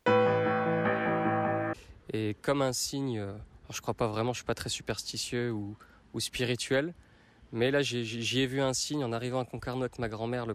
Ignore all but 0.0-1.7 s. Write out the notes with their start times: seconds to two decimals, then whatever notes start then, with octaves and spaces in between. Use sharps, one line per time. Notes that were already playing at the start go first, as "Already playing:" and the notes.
0.06 A2 B4
0.26 A1
0.46 A2
0.66 E3
0.85 A1
1.05 A1
1.25 A2
1.44 A1